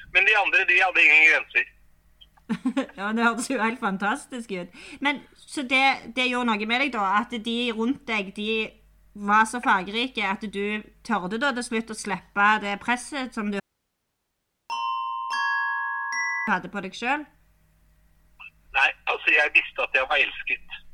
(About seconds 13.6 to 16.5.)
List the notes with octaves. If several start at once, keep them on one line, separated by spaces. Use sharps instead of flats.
A#5 C6
A#5 C#6 G#6
B6